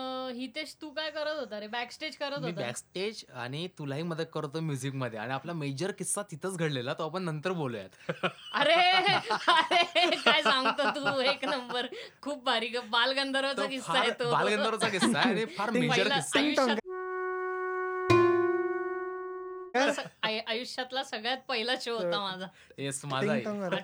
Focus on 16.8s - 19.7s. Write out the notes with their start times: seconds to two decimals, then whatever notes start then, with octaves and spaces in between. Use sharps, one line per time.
16.85 F#4
18.10 F4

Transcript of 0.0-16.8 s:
हितेश तू काय करत होता रे? बॅकस्टेज करत मी होता. बॅकस्टेज आणि तुलाही मदत करतो म्युझिकमध्ये आणि आपला मेजर किस्सा तिथंच घडलेला तो आपण नंतर बोलूयात. अरे अरे काय सांगतो तू? एक नंबर. खूप भारी ग- बालगंधर्वचा किस्सा आहे तो. बालगंधर्वचा किस्सा आहे आणि फार मेजर